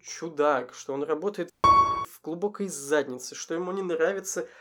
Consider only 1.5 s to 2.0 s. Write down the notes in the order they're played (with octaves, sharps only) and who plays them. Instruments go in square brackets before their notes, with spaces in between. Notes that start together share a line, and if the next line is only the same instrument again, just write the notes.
[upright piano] C#6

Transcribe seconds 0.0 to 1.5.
чудак, что он работает